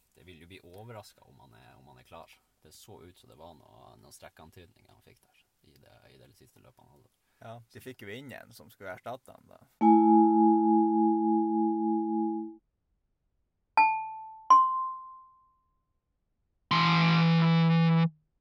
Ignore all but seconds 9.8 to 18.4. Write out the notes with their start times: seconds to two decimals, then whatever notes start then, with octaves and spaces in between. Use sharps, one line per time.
9.81 A3 E4 G#5
13.77 A5
14.50 C6
16.71 E3 C6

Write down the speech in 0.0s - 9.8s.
det vil jo bli overraska om, om han er klar. Det så ut som det var noe, noen strekkantydninger han fikk der i det, i det siste løpet han hadde. Ja, de fikk jo inn en som skulle erstatte han da.